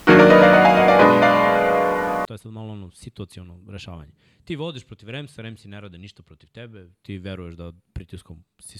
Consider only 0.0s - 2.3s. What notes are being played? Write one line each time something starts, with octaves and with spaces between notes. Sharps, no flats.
D#3 F#3 A#3 D4 F#4 A#4
A#4 D5
B4 D#5
D5 F5
D#5 F#5
F5 G#5
D#5 F#5
D5 F5
B2 G#3 D4 B4 D#5
D5 F5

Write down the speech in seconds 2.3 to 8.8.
To je sad malo ono situacijono rešavanje. Ti vodiš protiv Remsa, Remsi ne rade ništa protiv tebe, ti veruješ da pritiskom si